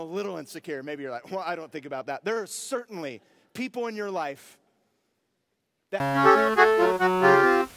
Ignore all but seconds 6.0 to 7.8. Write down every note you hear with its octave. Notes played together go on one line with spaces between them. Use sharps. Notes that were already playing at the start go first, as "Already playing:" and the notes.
Already playing: C#3
C#4
G4 A4
A3
A3 F#4 G#4
F#3 F4
F#3 F#4
C#3 F4 G4
C4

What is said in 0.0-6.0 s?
little insecure. Maybe you're like, well, I don't think about that. There are certainly people in your life that